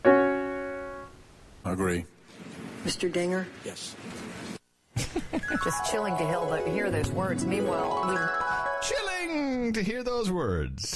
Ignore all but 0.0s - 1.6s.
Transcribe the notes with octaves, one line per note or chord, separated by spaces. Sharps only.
C#4 F#4 C#5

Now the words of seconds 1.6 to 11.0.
Agree. Mr. Dinger? Yes. Just chilling to hear- hear those words. Meanwhile, we Chilling to hear those words.